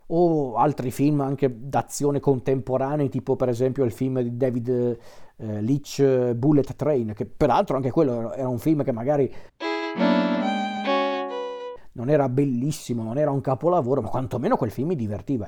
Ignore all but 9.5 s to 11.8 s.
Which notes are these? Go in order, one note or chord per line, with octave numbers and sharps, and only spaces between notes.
E4 G#4
F#3 A#3 B3 C#4 D4 E4
G#3 G5
C#4 F#4
B4